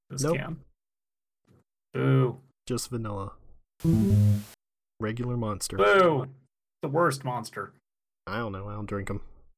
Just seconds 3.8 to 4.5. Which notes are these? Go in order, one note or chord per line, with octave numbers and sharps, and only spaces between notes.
E3
A2
G3
G#2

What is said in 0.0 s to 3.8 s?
This Nope. can. Boo. Just vanilla.